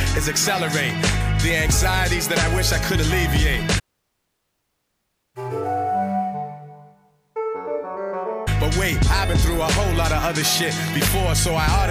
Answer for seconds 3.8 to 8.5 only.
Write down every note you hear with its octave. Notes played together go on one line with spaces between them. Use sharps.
B2 G4
G2 A4
F#5
G3
D3
A4
F#2
D4
F#3
G3
F#3
A3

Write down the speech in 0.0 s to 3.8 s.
is accelerate the anxieties that I wish I could alleviate.